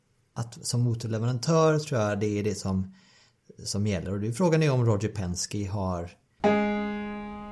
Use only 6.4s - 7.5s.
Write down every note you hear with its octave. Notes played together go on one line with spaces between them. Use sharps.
G#3 G#4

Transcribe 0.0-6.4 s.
att som motorleverantör tror jag det är det som, som gäller. Och det är frågan är om Roger Penske har